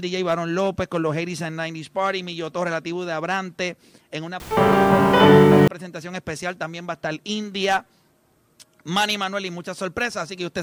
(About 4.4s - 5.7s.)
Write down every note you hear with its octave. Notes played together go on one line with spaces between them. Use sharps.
A4
F#2 C#3 G3 G4
G4
F#2 C#3 G3
B4
G2 D3 F#3 A4
D3 F#3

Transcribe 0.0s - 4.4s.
DJ Baron López con los 80s and 90s Party, Milloto Relativo de Abrante. En una